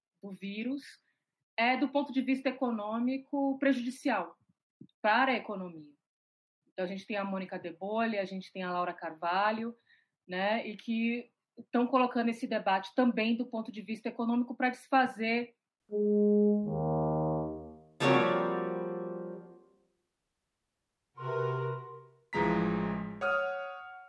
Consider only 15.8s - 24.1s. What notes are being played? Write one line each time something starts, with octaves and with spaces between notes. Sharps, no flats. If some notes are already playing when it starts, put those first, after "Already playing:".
G#3
D#2
F3 G3 A#3 C4 F#4 C#5
C3 F#4 A#4 B4 C6
A1 E3 F3 G#3 A#5 B6
C#5 F#5 D#6 F6